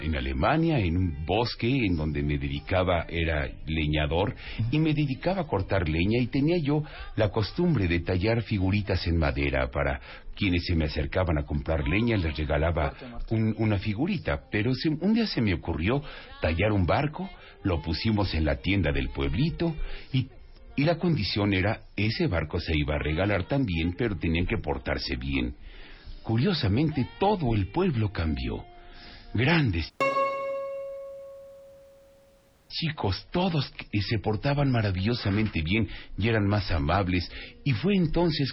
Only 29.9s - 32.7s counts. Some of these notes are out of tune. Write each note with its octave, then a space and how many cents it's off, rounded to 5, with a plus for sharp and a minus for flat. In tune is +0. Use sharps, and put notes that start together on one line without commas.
C#5 -15